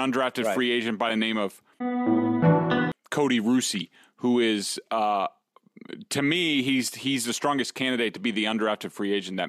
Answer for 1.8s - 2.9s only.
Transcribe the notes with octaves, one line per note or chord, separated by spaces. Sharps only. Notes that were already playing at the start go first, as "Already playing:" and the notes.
Already playing: B3
A2
E3 D4 F#4
B3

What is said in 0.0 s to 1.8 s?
undrafted right. free agent by the name of